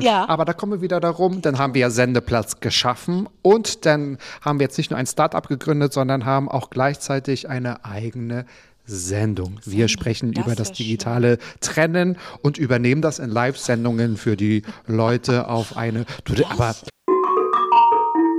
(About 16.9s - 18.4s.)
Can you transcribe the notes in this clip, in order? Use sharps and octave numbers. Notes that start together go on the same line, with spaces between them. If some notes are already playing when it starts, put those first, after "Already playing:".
F#4
C#6
A4
D6
A#5
A4
E4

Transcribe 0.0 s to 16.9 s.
Ja. Aber da kommen wir wieder darum, dann haben wir ja Sendeplatz geschaffen und dann haben wir jetzt nicht nur ein Startup gegründet, sondern haben auch gleichzeitig eine eigene Sendung. Wir sprechen das über das digitale schön. Trennen und übernehmen das in Live-Sendungen für die Leute auf eine. Du, aber